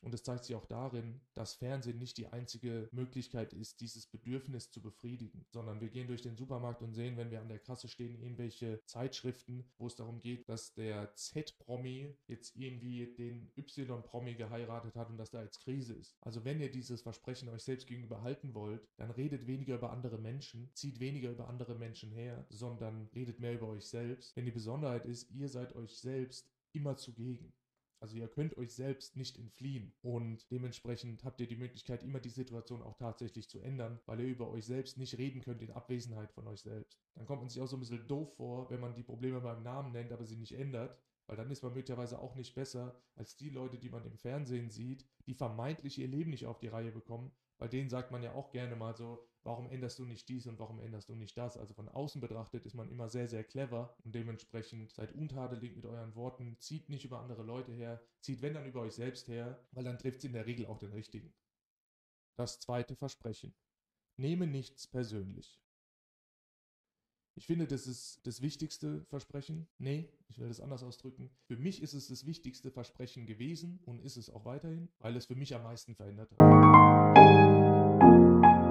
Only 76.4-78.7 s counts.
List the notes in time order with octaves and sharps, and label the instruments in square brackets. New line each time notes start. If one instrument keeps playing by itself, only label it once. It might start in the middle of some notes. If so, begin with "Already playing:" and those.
Already playing: [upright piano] G#2 D#3 A#3
C#6
C#6
C6
G#2 D#3 G3 G#5
F2 C3 F3 A#3 G#5
G#5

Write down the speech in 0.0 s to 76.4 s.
Und es zeigt sich auch darin, dass Fernsehen nicht die einzige Möglichkeit Möglichkeit ist, dieses Bedürfnis zu befriedigen, sondern wir gehen durch den Supermarkt und sehen, wenn wir an der Kasse stehen, irgendwelche Zeitschriften, wo es darum geht, dass der Z-Promi jetzt irgendwie den Y-Promi geheiratet hat und dass da jetzt Krise ist. Also wenn ihr dieses Versprechen euch selbst gegenüber halten wollt, dann redet weniger über andere Menschen, zieht weniger über andere Menschen her, sondern redet mehr über euch selbst. Denn die Besonderheit ist, ihr seid euch selbst immer zugegen. Also ihr könnt euch selbst nicht entfliehen und dementsprechend habt ihr die Möglichkeit, immer die Situation auch tatsächlich zu ändern, weil ihr über euch selbst nicht reden könnt in Abwesenheit von euch selbst. Dann kommt man sich auch so ein bisschen doof vor, wenn man die Probleme beim Namen nennt, aber sie nicht ändert. Weil dann ist man möglicherweise auch nicht besser als die Leute, die man im Fernsehen sieht, die vermeintlich ihr Leben nicht auf die Reihe bekommen. Bei denen sagt man ja auch gerne mal so, warum änderst du nicht dies und warum änderst du nicht das? Also von außen betrachtet ist man immer sehr, sehr clever und dementsprechend seid untadelig mit euren Worten, zieht nicht über andere Leute her, zieht wenn dann über euch selbst her, weil dann trifft es in der Regel auch den richtigen. Das zweite Versprechen. Nehme nichts persönlich. Ich finde, das ist das wichtigste Versprechen. Nee, ich will das anders ausdrücken. Für mich ist es das wichtigste Versprechen gewesen und ist es auch weiterhin, weil es für mich am meisten verändert hat.